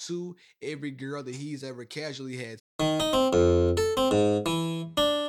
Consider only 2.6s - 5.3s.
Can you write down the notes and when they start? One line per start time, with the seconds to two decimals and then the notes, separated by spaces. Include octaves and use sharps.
2.80 D#3
3.00 D#4
3.13 C4
3.33 F2
3.77 A4
3.97 C4
4.11 G#2
4.46 E3
4.97 D4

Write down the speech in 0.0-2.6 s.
to, every girl that he's ever casually had